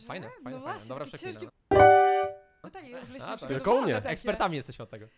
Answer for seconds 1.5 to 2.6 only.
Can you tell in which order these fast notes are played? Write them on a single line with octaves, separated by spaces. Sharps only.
G4 D5 F#5